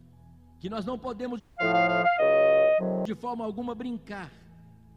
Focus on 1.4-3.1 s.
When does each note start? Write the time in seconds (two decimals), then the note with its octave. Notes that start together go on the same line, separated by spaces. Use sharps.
1.59 A2 F3 F5
1.73 F5
1.89 F5
2.04 F5
2.19 C#2 C#3 F#3 D#5
2.78 F2 C3 D#3 F#3